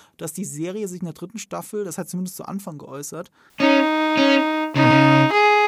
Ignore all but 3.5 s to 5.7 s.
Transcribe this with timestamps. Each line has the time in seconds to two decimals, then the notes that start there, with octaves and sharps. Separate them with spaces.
3.60 C#4 D#4
4.17 C#4
4.75 C#3 D#4
4.83 B2
4.90 C#3
5.32 G#4